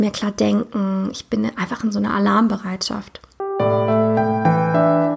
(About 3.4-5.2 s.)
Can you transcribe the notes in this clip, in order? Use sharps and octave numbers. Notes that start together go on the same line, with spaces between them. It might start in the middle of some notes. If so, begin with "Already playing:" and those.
Already playing: G4
A2 D5
A3 E5
A2 G5
E3 G5
D4 E5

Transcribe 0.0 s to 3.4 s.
mehr klar denken, ich bin einfach in so einer Alarmbereitschaft.